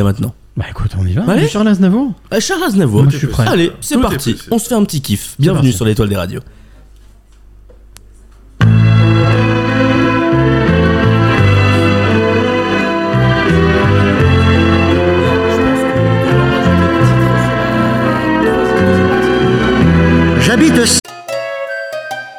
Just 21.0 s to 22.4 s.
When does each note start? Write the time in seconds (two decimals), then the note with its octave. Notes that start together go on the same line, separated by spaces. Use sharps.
21.05 F4 G#4
21.28 C#5 E5 A#5
21.68 G6
21.93 D#5
22.11 G5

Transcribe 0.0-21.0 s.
maintenant. Bah écoute, on y va. Allez. Charles Aznavour? Euh, Charles Aznavour. Moi, je suis prêt. Allez, c'est parti. On se fait un petit kiff. Bienvenue parti. sur l'étoile des radios. J'habite